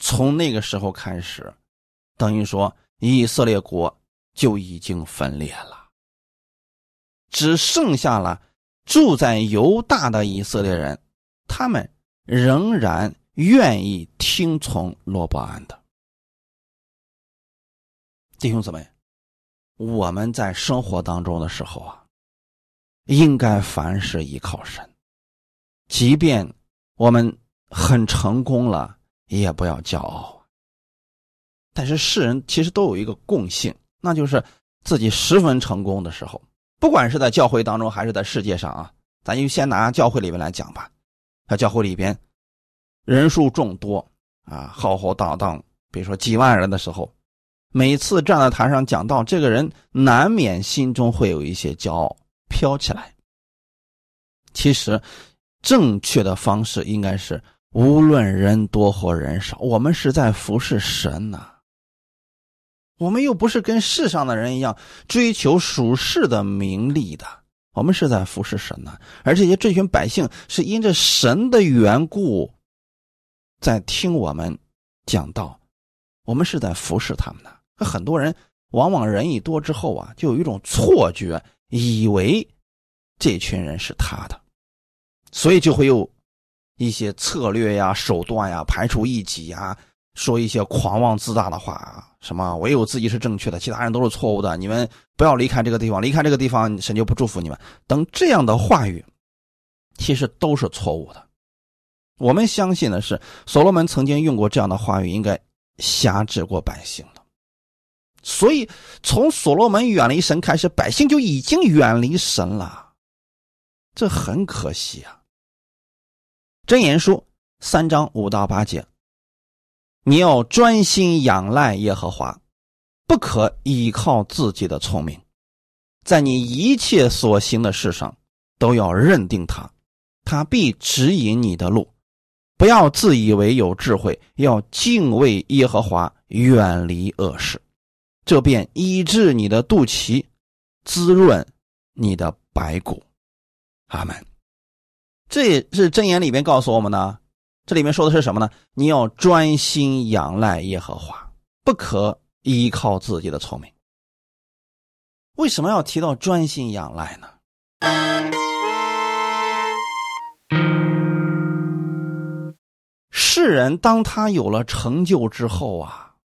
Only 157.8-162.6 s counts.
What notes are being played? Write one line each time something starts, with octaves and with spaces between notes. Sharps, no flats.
A2 D#3 D#4 E5 G6 G#6
A#4 A#5 C6
A3 A4
D#3 F3